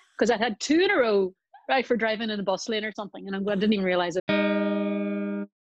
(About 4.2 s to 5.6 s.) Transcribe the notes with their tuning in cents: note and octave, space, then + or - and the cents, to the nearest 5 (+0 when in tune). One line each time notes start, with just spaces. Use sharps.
G3 +45 D#4 +0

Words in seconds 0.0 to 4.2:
because I had two in a row, right, for driving in a bus lane or something, and I didn't even realize I